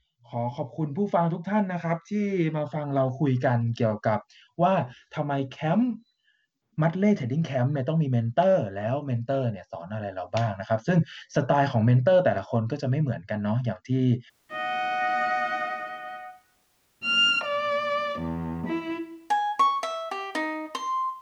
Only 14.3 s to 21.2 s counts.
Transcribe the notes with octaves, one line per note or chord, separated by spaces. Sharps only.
D#5 F#5
F6
D5
E2
E4
G#5
C#6
E5
G4
D#4
C6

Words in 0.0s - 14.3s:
ขอขอบคุณผู้ฟังทุกท่านนะครับ ที่มาฟังเราคุยกันเกี่ยวกับว่าทำไมแคมป์ Mudley Trading Camp เนี่ยต้องมี mentor แล้ว mentor เนี่ยสอนอะไรเราบ้างนะครับ ซึ่ง สไตล์ของ mentor แต่ละคนก็จะไม่เหมือนกันเนาะอย่างที่